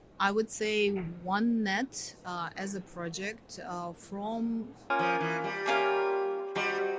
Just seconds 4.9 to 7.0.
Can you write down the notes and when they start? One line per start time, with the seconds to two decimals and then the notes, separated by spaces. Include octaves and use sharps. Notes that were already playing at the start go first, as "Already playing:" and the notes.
Already playing: A#3 C#4 F4 A#4
4.99 F3
5.21 E3
5.44 G3
5.66 A#3 C#4 F4 A#4
6.55 G3 C4 D#4 F#4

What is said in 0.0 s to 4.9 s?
I would say OneNet uh, as a project uh, from